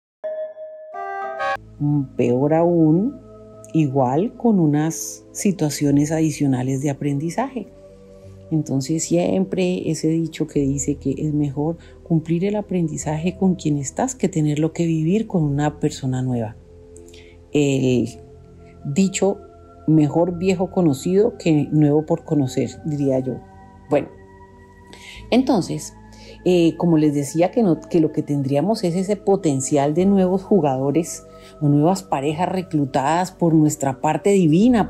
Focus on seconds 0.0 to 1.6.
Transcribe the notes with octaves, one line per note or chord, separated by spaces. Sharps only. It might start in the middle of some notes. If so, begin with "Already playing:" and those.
D#5
G4 F5
E5 D#6
C#5 D#5 G5